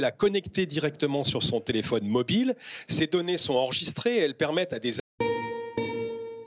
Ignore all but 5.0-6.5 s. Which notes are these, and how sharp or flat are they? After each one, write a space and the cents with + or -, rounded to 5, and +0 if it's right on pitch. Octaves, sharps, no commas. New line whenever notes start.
A#4 +0
A#4 -35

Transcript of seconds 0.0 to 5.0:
la connecter directement sur son téléphone mobile. Ces données sont enregistrées, elles permettent à des